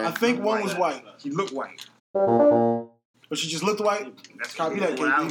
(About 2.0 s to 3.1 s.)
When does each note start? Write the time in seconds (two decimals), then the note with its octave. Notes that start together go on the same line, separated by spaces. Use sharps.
2.15 G3
2.27 A#2
2.39 D4
2.51 A#2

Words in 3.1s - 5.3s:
but she just looked white. That's Copy that, KD.